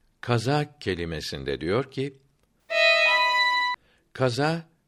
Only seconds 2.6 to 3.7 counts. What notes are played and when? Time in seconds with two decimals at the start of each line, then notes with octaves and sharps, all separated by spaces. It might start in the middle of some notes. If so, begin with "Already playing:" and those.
2.72 D#5 E5
3.08 B5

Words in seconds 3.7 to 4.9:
kaza